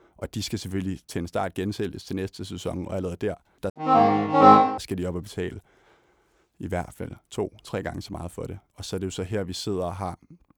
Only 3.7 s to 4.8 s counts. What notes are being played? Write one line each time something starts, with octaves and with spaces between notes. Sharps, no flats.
D#3
C4
G#2 A#3
D#3
D#3
C#4
G#2 G#3 C4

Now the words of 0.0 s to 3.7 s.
Og de skal selvfølgelig til en start gensælges til næste sæson, og allerede der, der